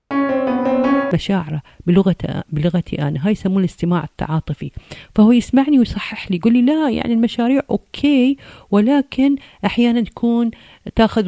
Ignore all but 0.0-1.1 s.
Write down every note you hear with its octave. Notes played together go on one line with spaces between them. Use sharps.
C#4
C4
B3
C4
C#4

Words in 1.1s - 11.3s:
مشاعره بلغته بلغتي أنا. هاي يسمونه الاستماع التعاطفي. فهو يسمعني ويصحح لي يقول لي لا يعني المشاريع okay ولكن أحيانا تكون تاخذ